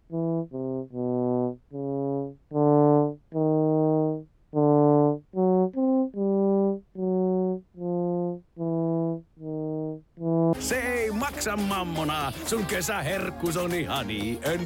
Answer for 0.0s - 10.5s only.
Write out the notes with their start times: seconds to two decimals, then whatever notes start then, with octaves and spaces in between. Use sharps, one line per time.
0.12 E3
0.53 C3
0.93 B2
1.73 C#3
2.54 D3
3.34 D#3
4.56 D3
5.36 F#3
5.76 C4
6.17 G3
6.97 F#3
7.77 F3
8.59 E3
9.39 D#3
10.20 E3